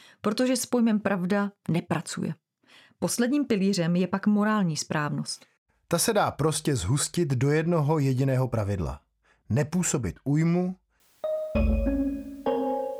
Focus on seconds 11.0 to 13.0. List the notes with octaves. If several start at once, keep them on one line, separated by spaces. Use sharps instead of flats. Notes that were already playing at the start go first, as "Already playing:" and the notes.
D#5
G#1 D2 A3 C#5 D5 D#7
C4 C#4
C4 A#4 C5 C#5 G#5